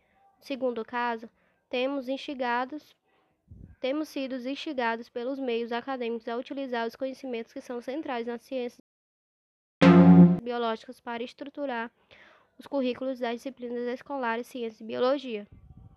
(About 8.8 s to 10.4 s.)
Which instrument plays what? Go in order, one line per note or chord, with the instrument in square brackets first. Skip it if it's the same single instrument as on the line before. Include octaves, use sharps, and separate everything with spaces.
[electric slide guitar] F#2 [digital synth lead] F3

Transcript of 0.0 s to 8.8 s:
No segundo caso, temos instigados temos sido instigados pelos meios acadêmicos a utilizar os conhecimentos que são centrais nas ciências